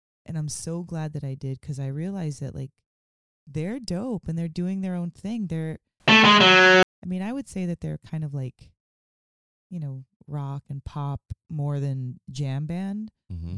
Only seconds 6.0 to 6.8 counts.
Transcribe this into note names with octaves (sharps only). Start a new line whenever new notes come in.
A3
G#3
F#3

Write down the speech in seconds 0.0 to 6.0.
And I'm so glad that I did because I realized that like they're dope and they're doing their own thing. They're